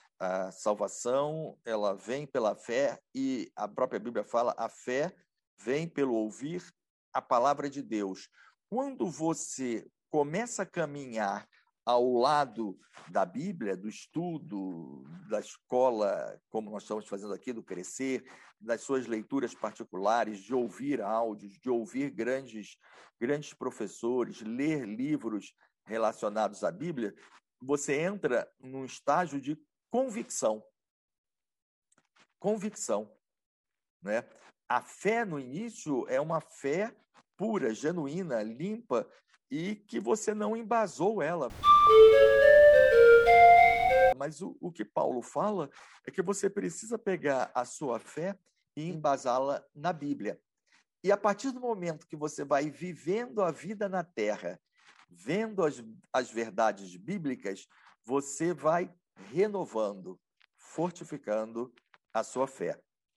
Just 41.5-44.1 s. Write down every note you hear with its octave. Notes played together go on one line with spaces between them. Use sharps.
D6
A4
C#5
D5
C5
A#4
F5
F#5
C5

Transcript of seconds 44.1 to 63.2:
Mas o, o que Paulo fala é que você precisa pegar a sua fé e embasá-la na Bíblia. E a partir do momento que você vai vivendo a vida na terra, vendo as, as verdades bíblicas, você vai renovando, fortificando a sua fé.